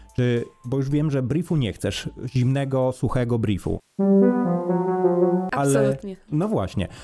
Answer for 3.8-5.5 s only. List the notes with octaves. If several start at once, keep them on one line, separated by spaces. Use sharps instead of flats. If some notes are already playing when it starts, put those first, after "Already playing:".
G3
B3
F3
F#3
F#3
F3
F#3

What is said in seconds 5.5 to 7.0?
Absolutnie. Ale, no właśnie,